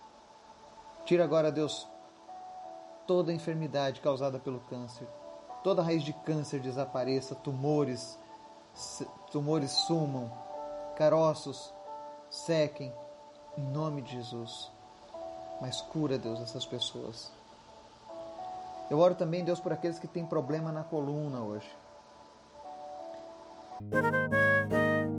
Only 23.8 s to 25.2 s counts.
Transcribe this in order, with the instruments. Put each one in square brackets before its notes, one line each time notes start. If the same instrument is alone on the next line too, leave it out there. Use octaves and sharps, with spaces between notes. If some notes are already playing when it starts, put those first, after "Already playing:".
Already playing: [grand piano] G#2
[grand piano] D#3 A#3 D#4 G#4 [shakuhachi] C5
[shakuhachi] A#4
C5
[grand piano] G#2 [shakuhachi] C#5
[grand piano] D#3 A#3 D#4 G#4 [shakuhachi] D#5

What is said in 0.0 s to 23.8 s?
Tira agora, Deus, toda enfermidade causada pelo câncer. Toda raiz de câncer desapareça, tumores, tumores sumam, caroços sequem, em nome de Jesus. Mas cura, Deus, essas pessoas. Eu oro também, Deus, por aqueles que têm problema na coluna hoje.